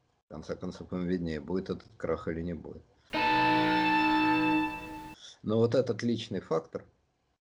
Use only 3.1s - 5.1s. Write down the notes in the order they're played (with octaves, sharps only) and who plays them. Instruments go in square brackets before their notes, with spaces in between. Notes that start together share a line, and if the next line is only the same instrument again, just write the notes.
[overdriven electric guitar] D#4 B4 [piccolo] A5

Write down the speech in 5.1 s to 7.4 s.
Но вот этот личный фактор,